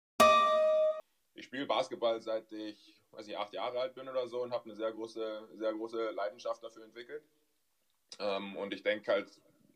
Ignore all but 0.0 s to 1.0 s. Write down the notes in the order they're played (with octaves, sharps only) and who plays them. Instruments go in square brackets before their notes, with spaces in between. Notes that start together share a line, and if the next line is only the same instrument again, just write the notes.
[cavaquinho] D#5 D6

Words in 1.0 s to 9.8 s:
ich spiele Basketball seit ich, weiß nicht, acht Jahre alt bin oder so und habe eine sehr große, sehr große Leidenschaft dafür entwickelt. Ähm, und ich denke halt,